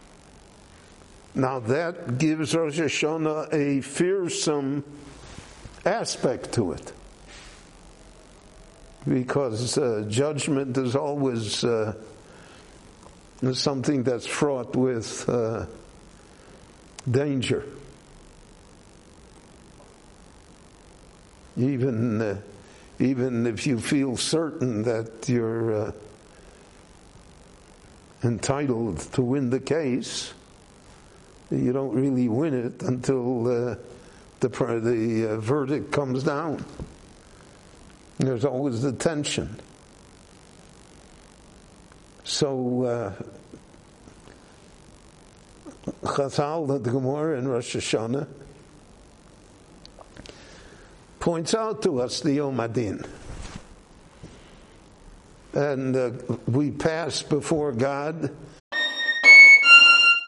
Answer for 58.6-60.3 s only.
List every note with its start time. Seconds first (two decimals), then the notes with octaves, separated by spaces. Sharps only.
58.74 A#6
59.24 C#7
59.65 F6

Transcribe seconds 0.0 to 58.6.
Now that gives Rosh Hashanah a fearsome aspect to it. Because uh, judgment is always uh, something that's fraught with uh, danger. Even uh, even if you feel certain that you're uh, entitled to win the case, you don't really win it until uh, the the uh, verdict comes down. There's always the tension. So. Uh, Chazal, the Gemara in Rosh Hashanah, points out to us the Yom Adin. And uh, we pass before God